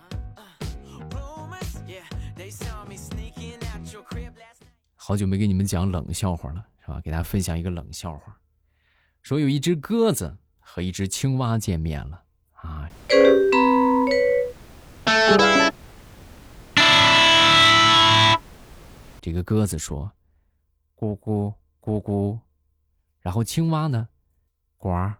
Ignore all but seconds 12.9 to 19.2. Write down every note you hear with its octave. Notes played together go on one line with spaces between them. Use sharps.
C#4 G#4 B4 C5 D5
G4
C4 B4 A#5 B5
B4 C#5
A3
G3 G#4 G#5
E4 B4 F5
C#4 A5
D4 E4